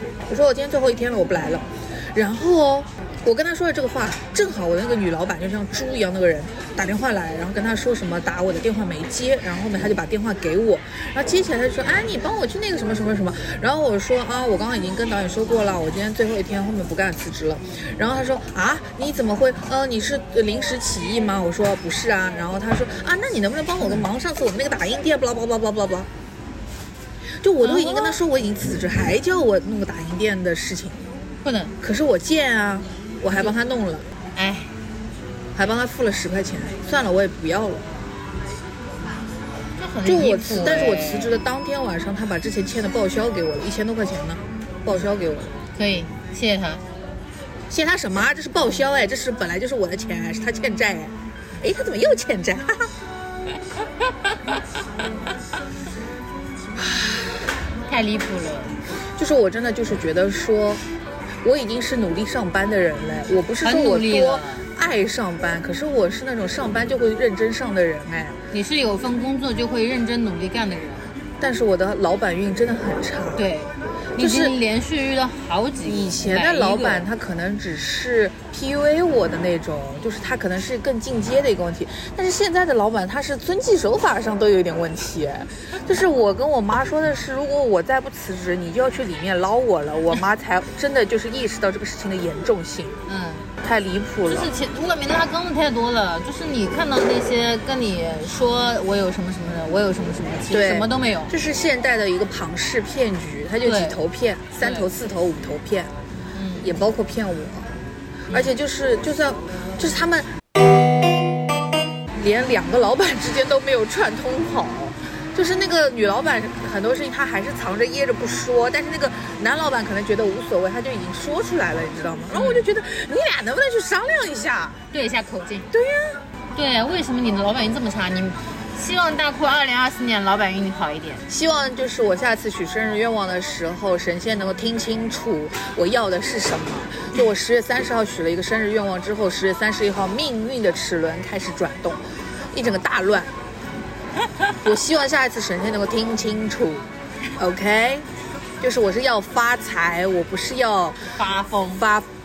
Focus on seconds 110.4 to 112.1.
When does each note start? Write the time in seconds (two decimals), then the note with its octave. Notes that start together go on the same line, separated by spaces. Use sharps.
110.55 D#3 B3 G4
111.03 F4
111.49 D4
111.73 D#4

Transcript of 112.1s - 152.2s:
连两个老板之间都没有串通好，就是那个女老板很多事情她还是藏着掖着不说，但是那个男老板可能觉得无所谓，他就已经说出来了，你知道吗？然后我就觉得你俩能不能去商量一下？对一下口径。对呀、对，为什么你的老板运这么差？你希望大库二零二四年老板运好一点。希望就是我下次许生日愿望的时候，神仙能够听清楚我要的是什么。就我十月三十号许了一个生日愿望之后，十月三十一号命运的齿轮开始转动，一整个大乱。我希望下一次神仙能够听清楚，OK？就是我是要发财，我不是要发疯，发